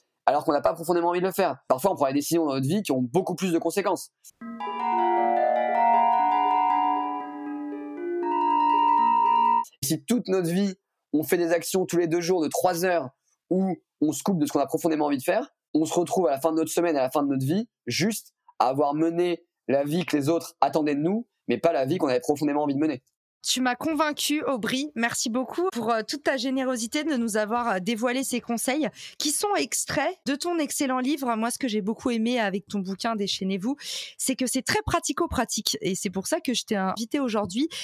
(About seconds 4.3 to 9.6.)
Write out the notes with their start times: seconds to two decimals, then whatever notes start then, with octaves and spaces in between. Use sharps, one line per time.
4.41 A#3
4.60 G#5 B5
4.67 G#4
4.79 F#5 A#5
4.92 F4 F#5
4.98 F5 G#5
5.17 A#3 D5
5.37 D#5 F#5
5.43 A#3
5.56 F5 G#5
5.68 G#4
5.75 F#5 A#5
5.94 G#4 G#5 B5
6.12 F#5 A#5
6.19 D4
6.31 G#5 B5
6.45 G#4
6.51 F#5 A#5
6.70 D4 G#5 B5
6.96 G#4
7.20 D4
7.46 D4
7.72 G#4
7.97 F4
8.22 D4 A#5
8.32 B5
8.41 A#5
8.48 D4 B5
8.60 A#5
8.70 G#4 B5
8.79 A#5
8.88 B5
8.98 A#3 A#5
9.07 B5
9.17 A#5
9.24 G#4 B5
9.36 A#5
9.45 B5